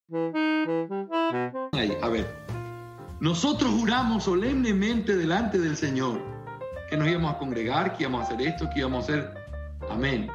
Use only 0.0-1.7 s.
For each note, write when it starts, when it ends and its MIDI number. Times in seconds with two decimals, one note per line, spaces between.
0.11 0.27 52
0.33 0.65 63
0.66 0.81 52
0.90 1.01 55
1.06 1.29 64
1.32 1.45 47
1.54 1.65 60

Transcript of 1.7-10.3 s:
ahí. A ver, nosotros juramos solemnemente delante del Señor que nos íbamos a congregar, que íbamos a hacer esto, que íbamos a hacer. Amén,